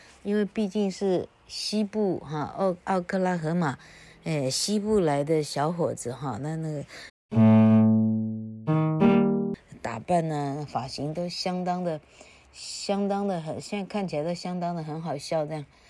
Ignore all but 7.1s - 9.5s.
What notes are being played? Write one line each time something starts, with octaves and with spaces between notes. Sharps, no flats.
A2
D#3
G3 A#3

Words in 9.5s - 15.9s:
打扮呢，发型都相当的，相当的很，现在看起来都相当的很好笑这样。